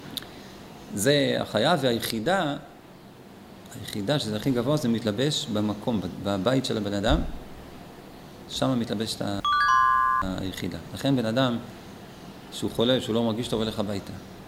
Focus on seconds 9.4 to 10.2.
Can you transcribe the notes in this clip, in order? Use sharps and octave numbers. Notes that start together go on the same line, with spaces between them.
D6
F#6
G#6
C6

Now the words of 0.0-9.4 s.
זה החיה והיחידה, היחידה שזה הכי גבוה, זה מתלבש במקום, בבית של הבן אדם, שם מתלבשת